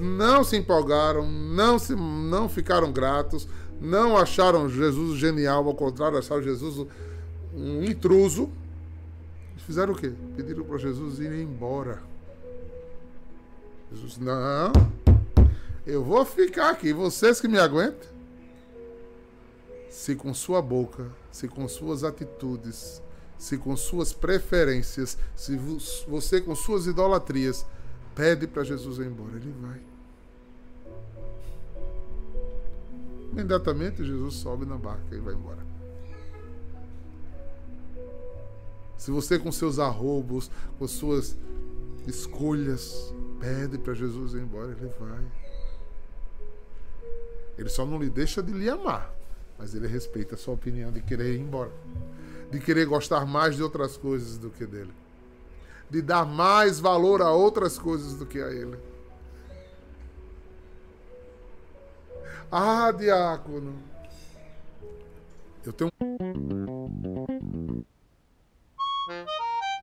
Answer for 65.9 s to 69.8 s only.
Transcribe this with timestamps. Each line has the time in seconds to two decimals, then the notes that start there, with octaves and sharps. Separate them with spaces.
66.01 B3
66.20 F#3
66.35 C#2
66.50 G2
66.67 C3
66.87 G1
67.04 F#2
67.16 C3
67.29 C4
67.41 F#1
67.54 E2
67.69 A#1
68.79 C#6
69.09 F3
69.27 D#5
69.39 A#4
69.61 G5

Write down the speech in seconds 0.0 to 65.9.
não se empolgaram, não se não ficaram gratos, não acharam Jesus genial, ao contrário, acharam Jesus um intruso. Eles fizeram o quê? Pediram para Jesus ir embora. Jesus, não, eu vou ficar aqui, vocês que me aguentam. Se com sua boca, se com suas atitudes, se com suas preferências, se você com suas idolatrias pede para Jesus ir embora, ele vai. Imediatamente Jesus sobe na barca e vai embora. Se você com seus arrobos, com suas escolhas, pede para Jesus ir embora, ele vai. Ele só não lhe deixa de lhe amar, mas ele respeita a sua opinião de querer ir embora, de querer gostar mais de outras coisas do que dele, de dar mais valor a outras coisas do que a ele. Ah, diácono, eu tenho